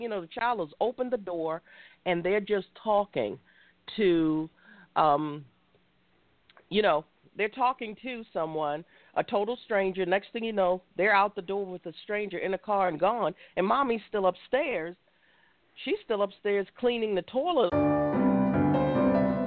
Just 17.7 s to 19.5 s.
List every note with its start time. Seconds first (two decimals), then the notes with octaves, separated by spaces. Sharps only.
17.72 D2 D5
18.13 C3 G3 B3
18.54 D2
18.74 C5
18.94 C3 G3 B3 D5
19.15 E5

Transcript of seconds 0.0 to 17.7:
you know, the child has opened the door, and they're just talking to, um, you know, they're talking to someone, a total stranger. Next thing you know, they're out the door with a stranger in a car and gone. And mommy's still upstairs. She's still upstairs cleaning the toilet